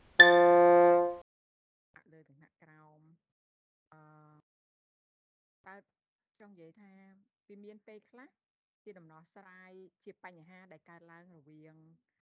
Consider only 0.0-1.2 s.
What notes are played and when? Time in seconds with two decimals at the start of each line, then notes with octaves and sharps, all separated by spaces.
0.20 F3 A6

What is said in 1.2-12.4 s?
ថ្នាក់លើថ្នាក់ក្រោមអឺតើចង់និយាយថាវាមានពេលខ្លះជាដំណោះស្រាយជាបញ្ហាដែលកើតឡើងរវាង